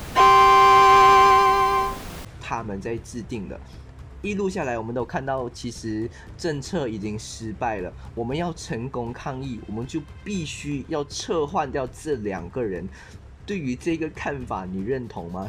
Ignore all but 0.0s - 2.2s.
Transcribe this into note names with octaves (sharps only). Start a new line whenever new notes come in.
G4 C6